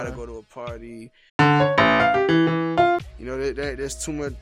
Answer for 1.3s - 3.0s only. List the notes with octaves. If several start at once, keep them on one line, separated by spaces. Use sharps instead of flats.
D3
C#5
A1
F5
G4
E3
E3
F4